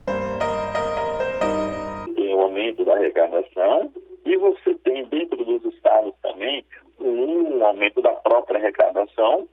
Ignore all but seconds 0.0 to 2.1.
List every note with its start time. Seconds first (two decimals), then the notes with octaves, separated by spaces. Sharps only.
0.07 G2 G3 A#3 C5
0.40 A#4 D#5
0.75 A#4 D#5
0.97 A#4 D#5
1.20 C5
1.41 G2 G3 D#4 A#4 D#5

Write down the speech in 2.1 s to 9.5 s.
tem o um aumento da arrecadação e você tem dentro dos estados também um aumento da própria arrecadação